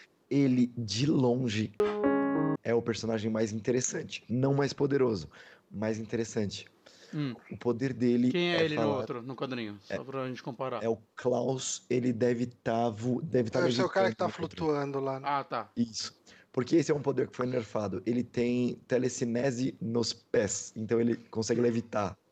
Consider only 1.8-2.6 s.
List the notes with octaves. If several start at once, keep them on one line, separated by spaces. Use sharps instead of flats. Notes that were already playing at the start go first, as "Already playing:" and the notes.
Already playing: G#3 G#4
C#4
D#3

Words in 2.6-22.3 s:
é o personagem mais interessante, não mais poderoso, mais interessante. Hum. O poder dele. Quem é, é ele falar... no outro, no quadrinho? Só é, pra gente comparar. É o Klaus, ele deve estar. Tá, deve tá Esse é o cara que tá flutuando lá. Né? Ah, tá. Isso. Porque esse é um poder que foi nerfado. Ele tem telecinese nos pés, então ele consegue levitar.